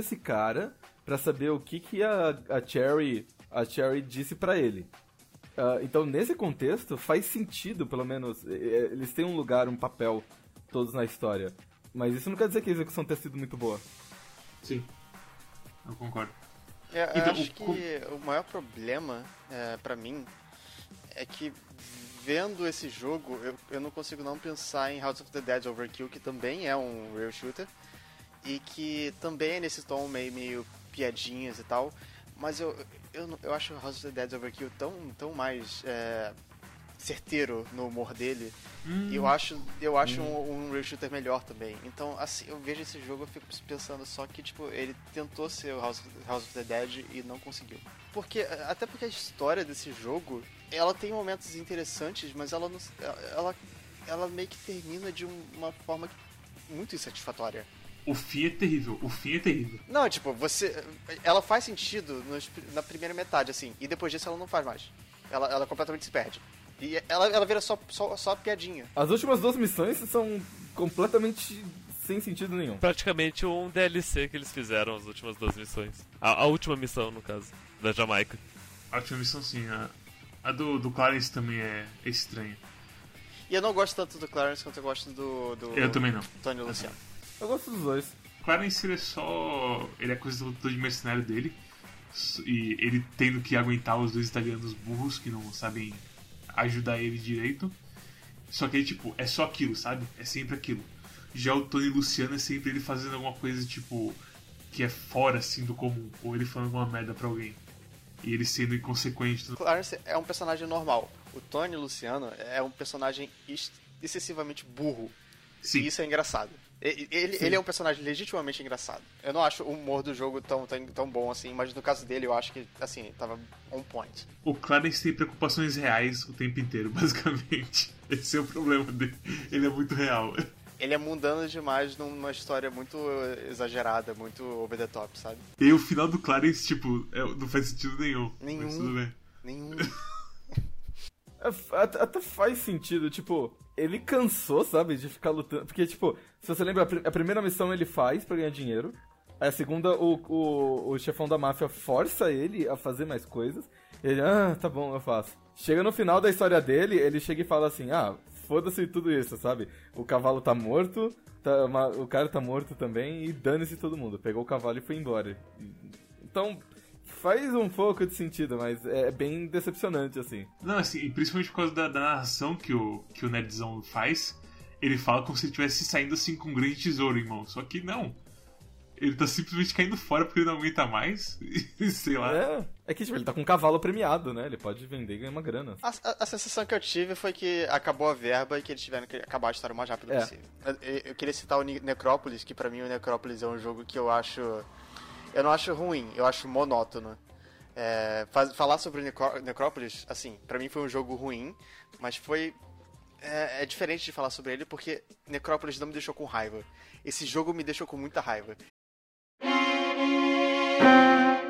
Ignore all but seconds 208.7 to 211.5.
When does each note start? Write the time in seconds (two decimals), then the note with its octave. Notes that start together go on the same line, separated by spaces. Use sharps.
209.42 C4 C#4 F4
209.97 C#4 F4
210.80 C4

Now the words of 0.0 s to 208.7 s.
esse cara pra saber o que, que a, a Cherry a Cherry disse pra ele. Ah, então, nesse contexto, faz sentido, pelo menos, é, é, eles têm um lugar, um papel, todos na história. Mas isso não quer dizer que a execução tenha sido muito boa. Sim. Eu concordo. É, eu Então, acho o que o maior problema é, para mim é que vendo esse jogo eu, eu não consigo não pensar em House of the Dead Overkill, que também é um real shooter e que também é nesse tom meio, meio piadinhas e tal. Mas eu, eu, eu acho House of the Dead Overkill tão, tão mais é, certeiro no humor dele. E eu acho, eu acho um, um real shooter melhor também. Então, assim, eu vejo esse jogo e fico pensando só que, tipo, ele tentou ser o House, House of the Dead e não conseguiu. Porque, até porque a história desse jogo, ela tem momentos interessantes, mas ela não, ela, ela meio que termina de um- uma forma muito insatisfatória. O fim é terrível, o fim é terrível. Não, tipo, você. Ela faz sentido nos- na primeira metade, assim, e depois disso ela não faz mais. Ela, ela completamente se perde. E ela, ela vira só, só, só piadinha. As últimas duas missões são completamente sem sentido nenhum. Praticamente um DLC que eles fizeram as últimas duas missões. A, a última missão, no caso, da Jamaica. A última missão, sim. A, a do, do Clarence também é, é estranha. E eu não gosto tanto do Clarence quanto eu gosto do, do Eu também não. Tony Luciano. Eu gosto dos dois. Clarence ele é só. Ele é coisa do, do de mercenário dele. E ele tendo que aguentar os dois italianos burros que não sabem ajudar ele direito. Só que ele, tipo, é só aquilo, sabe? É sempre aquilo. Já o Tony Luciano é sempre ele fazendo alguma coisa, tipo, que é fora, assim, do comum. Ou ele falando alguma merda pra alguém. E ele sendo inconsequente. Clarence é um personagem normal. O Tony Luciano é um personagem ex- excessivamente burro. Sim. E isso é engraçado. Ele, ele é um personagem legitimamente engraçado. Eu não acho o humor do jogo tão, tão, tão bom assim, mas no caso dele eu acho que, assim, tava on point. O Clarence tem preocupações reais o tempo inteiro, basicamente. Esse é o problema dele. Ele é muito real. Ele é mundano demais numa história muito exagerada, muito over the top, sabe? E o final do Clarence, tipo, é- não faz sentido nenhum. Nenhum. Mas tudo bem. Nenhum. É, até faz sentido, tipo, ele cansou, sabe, de ficar lutando. Porque, tipo, se você lembra, a pri- a primeira missão ele faz pra ganhar dinheiro. A segunda, o, o, o chefão da máfia força ele a fazer mais coisas. Ele, ah, tá bom, eu faço. Chega no final da história dele, ele chega e fala assim, ah, foda-se tudo isso, sabe? O cavalo tá morto, tá, o cara tá morto também, e dane-se todo mundo. Pegou o cavalo e foi embora. Então, faz um pouco de sentido, mas é bem decepcionante, assim. Não, assim, e principalmente por causa da, da narração que o, que o Nerdzão faz, ele fala como se ele estivesse saindo assim com um grande tesouro em mão. Só que não. Ele tá simplesmente caindo fora porque ele não aguenta mais. E sei lá. É, é que tipo, ele tá com um cavalo premiado, né? Ele pode vender e ganhar uma grana. A, a- a sensação que eu tive foi que acabou a verba e que eles tiveram que acabar a história o mais rápido É. possível. Eu, eu- queria citar o Ne- Necrópolis, que pra mim o Necrópolis é um jogo que eu acho. Eu não acho ruim, eu acho monótono. É, faz- falar sobre o Necró- Necrópolis, assim, pra mim foi um jogo ruim, mas foi. É, é diferente de falar sobre ele porque Necrópolis não me deixou com raiva. Esse jogo me deixou com muita raiva.